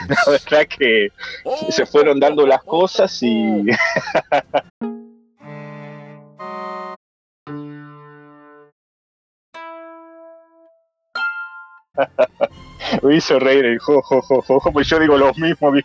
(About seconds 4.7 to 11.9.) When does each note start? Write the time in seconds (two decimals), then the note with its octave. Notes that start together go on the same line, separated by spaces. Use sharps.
4.81 A#3 G#4
5.41 D3 G#3
6.39 F#3 G#3 D#5 C6
7.47 D3
9.54 E4
11.15 A5 C6 F6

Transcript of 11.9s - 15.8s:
me hizo reír el jo, jo, jo, jo, pues yo digo lo mismo a mis